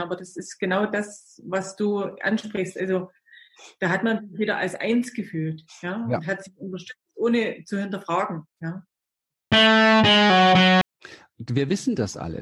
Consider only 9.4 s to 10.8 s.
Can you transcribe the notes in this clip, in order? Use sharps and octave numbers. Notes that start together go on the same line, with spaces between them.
A3
G#3
F#3
F#3